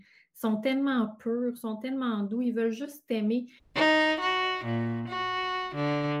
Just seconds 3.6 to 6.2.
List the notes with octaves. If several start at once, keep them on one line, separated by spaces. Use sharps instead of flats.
D#4
F#4
A#2
F#4
D3